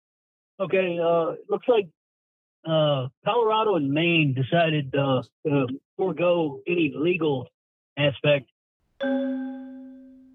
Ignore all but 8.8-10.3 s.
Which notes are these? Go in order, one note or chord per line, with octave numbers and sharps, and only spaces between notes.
C4 C#5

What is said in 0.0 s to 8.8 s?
Okay. Uh, looks like uh, Colorado and Maine decided to forego any legal aspect